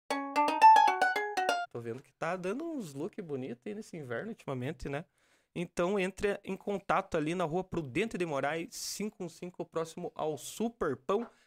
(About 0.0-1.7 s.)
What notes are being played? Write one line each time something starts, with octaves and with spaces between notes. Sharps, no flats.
C#4
D4
D#4
A5
G#5
F#4
F#5
G#4
F#4
F5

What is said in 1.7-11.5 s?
Tô vendo que tá dando uns look bonitos aí nesse inverno ultimamente, né? Então entre em contato ali na rua Prudente de Moraes, 515, próximo ao Super Pão